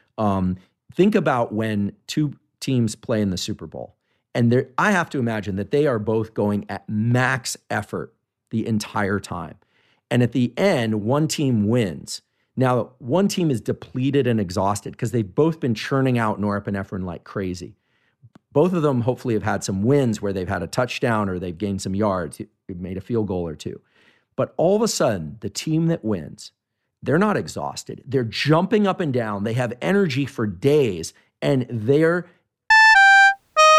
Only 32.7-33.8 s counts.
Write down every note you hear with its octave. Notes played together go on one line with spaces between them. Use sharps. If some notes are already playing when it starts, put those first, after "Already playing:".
Already playing: A5
G5
D#5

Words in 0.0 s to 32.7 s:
Um, think about when two teams play in the Super Bowl. And I have to imagine that they are both going at max effort the entire time. And at the end, one team wins. Now, one team is depleted and exhausted because they've both been churning out norepinephrine like crazy both of them hopefully have had some wins where they've had a touchdown or they've gained some yards, made a field goal or two. But all of a sudden, the team that wins, they're not exhausted. They're jumping up and down. They have energy for days, and their